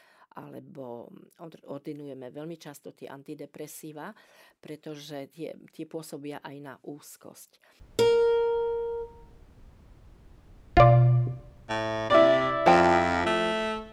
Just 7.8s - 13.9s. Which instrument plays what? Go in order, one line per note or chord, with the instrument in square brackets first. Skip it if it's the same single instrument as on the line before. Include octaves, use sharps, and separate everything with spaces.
[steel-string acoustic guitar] A#4
[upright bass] B2 [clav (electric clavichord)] F4 D5
[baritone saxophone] A2
[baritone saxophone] C3 [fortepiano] E4 D5
[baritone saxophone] F2 [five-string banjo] F3 G5
[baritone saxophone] A3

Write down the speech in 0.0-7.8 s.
alebo ordinujeme veľmi často tie antidepresíva, pretože tie, tie pôsobia aj na úzkosť.